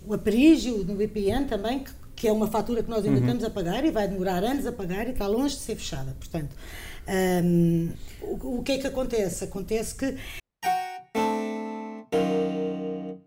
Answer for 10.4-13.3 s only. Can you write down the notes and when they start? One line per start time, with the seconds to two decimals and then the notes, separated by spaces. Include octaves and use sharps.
10.63 F#4 F#5 G5 A#5
11.15 A3 C4 D4
12.13 F#2 D#3 F4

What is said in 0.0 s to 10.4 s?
O Aprígio, no BPN também, que, que é uma fatura que nós ainda estamos a pagar e vai demorar anos a pagar e está longe de ser fechada. Portanto, hum, o, o que é que acontece? Acontece que